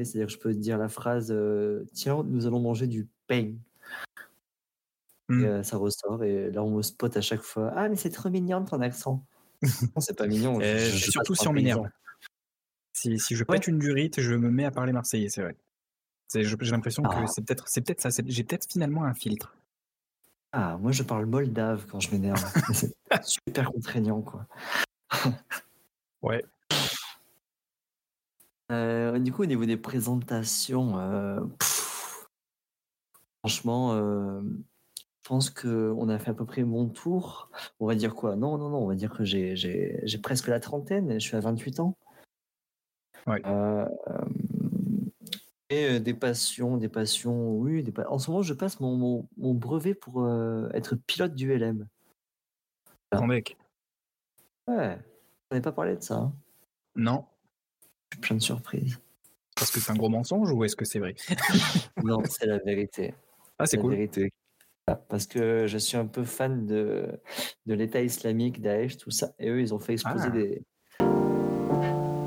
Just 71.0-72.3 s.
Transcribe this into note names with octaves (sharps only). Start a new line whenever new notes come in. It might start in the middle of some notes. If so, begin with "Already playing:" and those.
Already playing: F2 D3 G3 A#3 F4
D3 F3 D4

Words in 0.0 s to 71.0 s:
C'est-à-dire que je peux dire la phrase euh, Tiens, nous allons manger du bang. Hmm. Et, euh, ça ressort et là on me spot à chaque fois. Ah mais c'est trop mignon ton accent. non, c'est pas mignon. je- Euh, je- je surtout si on m'énerve. Si, si je Ouais. pète une durite, je me mets à parler marseillais, c'est vrai. C'est- J'ai l'impression Ah. que c'est peut-être c'est peut-être ça. c'est- J'ai peut-être finalement un filtre. Ah, moi je parle moldave quand je m'énerve. C'est super contraignant quoi. Ouais. Euh, du coup, au niveau des présentations, euh, pff, franchement, euh, je pense qu'on a fait à peu près mon tour. On va dire quoi? Non, non, non, on va dire que j'ai- presque la trentaine, je suis à 28 ans. Ouais. Euh, et euh, des passions, des passions, oui. Des pa- En ce moment, je passe mon, mon, mon brevet pour euh, être pilote du LM. Ah. Grand mec. Ouais, on n'avait pas parlé de ça. hein. Non. J'ai plein de surprises. Parce que c'est un gros mensonge ou est-ce que c'est vrai? Non, c'est la vérité. Ah, c'est la cool. vérité. Ah, Parce que je suis un peu fan de, de l'État islamique, Daesh, tout ça. Et eux, ils ont fait exploser Ah. des,